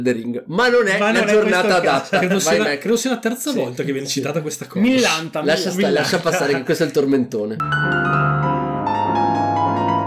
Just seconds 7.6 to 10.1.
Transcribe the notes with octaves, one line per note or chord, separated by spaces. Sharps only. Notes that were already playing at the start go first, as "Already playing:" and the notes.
Already playing: D2 E6
F#6
D3 G3 C4 F4
F6
D#6
D2 E6
D3 G3 C4 F4 B5
G#2
A5
A#5
E3 A3 C#4 F4
G#5
G#2 G#5
B5
E3 A3 C#4 F4
A#5
B5